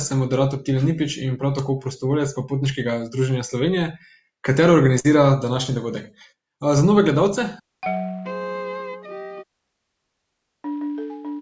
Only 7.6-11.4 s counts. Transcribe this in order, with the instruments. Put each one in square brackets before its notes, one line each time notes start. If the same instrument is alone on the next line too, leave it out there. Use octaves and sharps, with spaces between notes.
[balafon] F#3 F#5
[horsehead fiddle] G#4 C5
G4 D#5
[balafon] D4
D4
A4
G#5
D4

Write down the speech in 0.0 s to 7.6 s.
sem moderator Tilen Nipič in prav tako prostovoljec Popotniškega združenja Slovenije, katero organizira današnji dogodek. Za nove gledalce